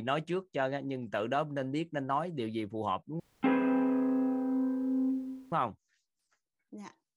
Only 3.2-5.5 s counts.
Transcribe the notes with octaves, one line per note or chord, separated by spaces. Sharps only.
C4 G#4 B4 C5